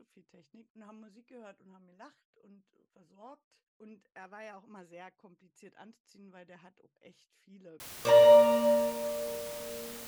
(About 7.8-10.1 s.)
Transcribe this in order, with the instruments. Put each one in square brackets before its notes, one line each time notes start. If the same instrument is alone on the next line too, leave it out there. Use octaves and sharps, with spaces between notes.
[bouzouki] A#3 D5 A#5